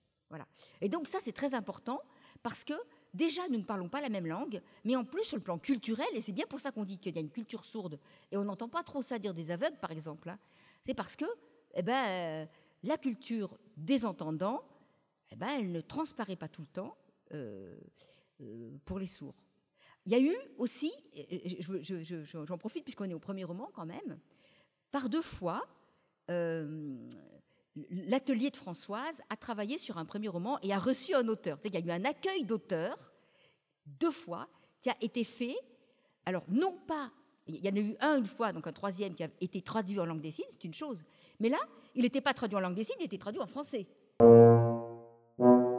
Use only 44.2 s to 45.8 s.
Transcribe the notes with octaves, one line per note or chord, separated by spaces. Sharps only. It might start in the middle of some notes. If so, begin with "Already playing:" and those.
Already playing: A#2
B2